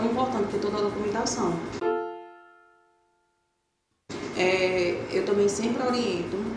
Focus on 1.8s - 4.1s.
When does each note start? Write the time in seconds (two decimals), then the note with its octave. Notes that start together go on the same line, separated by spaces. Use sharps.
1.81 F4 A4